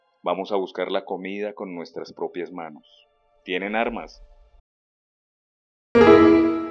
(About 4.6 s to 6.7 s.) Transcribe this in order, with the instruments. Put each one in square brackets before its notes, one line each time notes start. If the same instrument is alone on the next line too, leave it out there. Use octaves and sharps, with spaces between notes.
[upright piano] A#3
G#4
E4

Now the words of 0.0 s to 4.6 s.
Vamos a buscar la comida con nuestras propias manos. ¿Tienen armas?